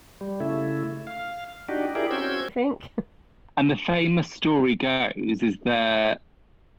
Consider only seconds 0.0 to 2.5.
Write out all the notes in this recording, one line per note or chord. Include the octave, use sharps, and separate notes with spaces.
G3
C#3 A3 E4
F5
D4 D#4 F#4 G4
E4 G4 G#4 A#4 D5
C4 C#4 F#4 E6 G6 G#6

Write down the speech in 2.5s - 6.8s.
think. And the famous story goes is that